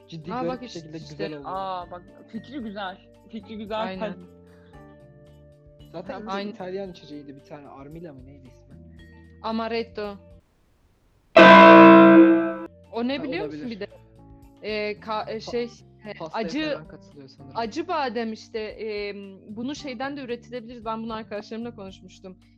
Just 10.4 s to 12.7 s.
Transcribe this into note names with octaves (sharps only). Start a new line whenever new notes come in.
E4 C5 E5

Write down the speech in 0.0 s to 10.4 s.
Ciddi Aa, bak bir işte- şekilde işte. güzel oluyor. Aa bak fikri güzel. Fikri güzel. Aynen. Zaten Aynen. İtalyan içeceğiydi bir tane. Armila mı neydi ismi? Amaretto.